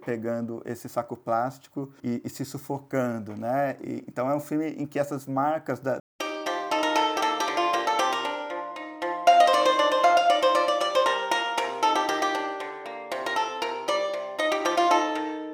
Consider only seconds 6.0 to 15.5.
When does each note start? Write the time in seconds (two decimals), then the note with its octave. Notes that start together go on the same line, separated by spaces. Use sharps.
6.20 D#4 G4
6.46 F3 G4
6.71 D#4 A4
6.83 A#4
6.96 D#3 A4
7.17 G4
7.22 A#3 A4
7.40 G4
7.48 D3
7.57 F4
7.73 A#3 G4
7.87 A4
7.99 C3 G4
8.13 A#4
8.25 D4
8.50 F3
8.76 D#4
9.02 F3
9.27 C4 F5
9.40 D#5
9.47 C5
9.53 D#3 D5
9.66 C5
9.79 D4 D5
9.92 C5
10.03 F3 F5
10.17 F5
10.30 D#4 D5
10.42 C5
10.55 F3 D5
10.68 D5
10.81 G3 D5
10.95 C5
11.06 G3 A#4
11.31 A#3 A#4
11.58 C3 A#4
11.83 D#4 A4
11.95 G4
12.09 D#3 G4
12.22 G4
12.35 D4
12.60 D3
12.86 A#3
13.12 C3
13.26 A#4
13.36 C4 A4
13.62 C3 A#4
13.88 G3 D5
14.14 C3
14.39 D#4 D#5
14.52 G4
14.65 F3 G4
14.77 F4
14.91 D#4 A4
15.15 D#3